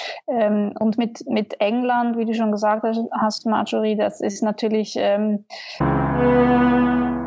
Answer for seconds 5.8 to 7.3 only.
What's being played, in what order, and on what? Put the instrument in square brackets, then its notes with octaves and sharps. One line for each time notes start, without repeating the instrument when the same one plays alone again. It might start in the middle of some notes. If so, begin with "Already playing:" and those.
Already playing: [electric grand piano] C#2 C#3 E3 [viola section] C4
[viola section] B3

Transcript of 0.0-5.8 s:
ähm, und mit, mit England, wie du schon gesagt hast, Marjorie, das ist natürlich ähm,